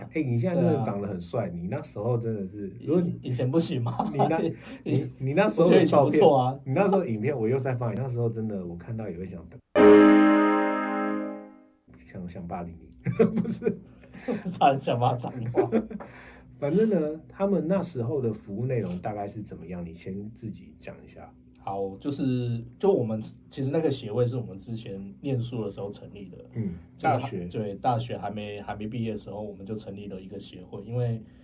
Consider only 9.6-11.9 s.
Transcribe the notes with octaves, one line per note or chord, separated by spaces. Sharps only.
G#3 C4 D#4 G#4 D5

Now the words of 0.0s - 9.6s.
哎、你现在真的长得很帅，你那时候真的是，如果你以以前不行吗？你那，你你那时候的照片，啊，你那时候影片我又在放，你那时候真的我看到也会想